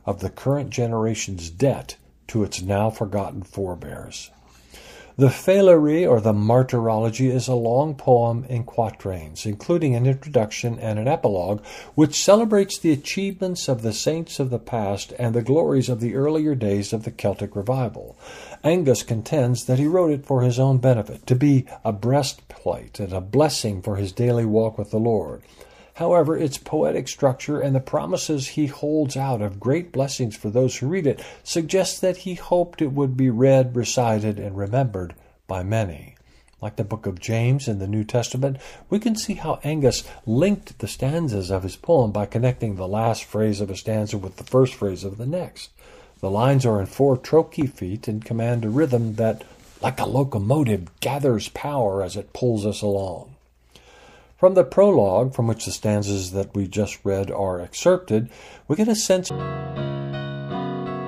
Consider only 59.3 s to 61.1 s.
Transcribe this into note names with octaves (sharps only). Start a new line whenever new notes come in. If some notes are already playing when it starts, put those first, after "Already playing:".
Already playing: E2 C#3 F#3 A#3 C#4
C#5 E5
C#2 C#3 G#3 C#4
D#5 F#5
F#2 C#3 F#3 B3
C#5 E5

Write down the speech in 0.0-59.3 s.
of the current generation's debt to its now forgotten forebears. The Félire, or the Martyrology, is a long poem in quatrains, including an introduction and an epilogue, which celebrates the achievements of the saints of the past and the glories of the earlier days of the Celtic revival. Angus contends that he wrote it for his own benefit, to be a breastplate and a blessing for his daily walk with the Lord. However, its poetic structure and the promises he holds out of great blessings for those who read it suggest that he hoped it would be read, recited, and remembered by many. Like the book of James in the New Testament, we can see how Angus linked the stanzas of his poem by connecting the last phrase of a stanza with the first phrase of the next. The lines are in four trochee feet and command a rhythm that, like a locomotive, gathers power as it pulls us along. From the prologue, from which the stanzas that we just read are excerpted, we get a sense